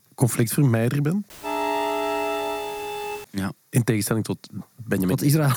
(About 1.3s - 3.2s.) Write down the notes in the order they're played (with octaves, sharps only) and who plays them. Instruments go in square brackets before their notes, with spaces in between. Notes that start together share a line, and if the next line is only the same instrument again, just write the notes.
[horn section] D4 E5 A#5 [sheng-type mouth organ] G#4 A5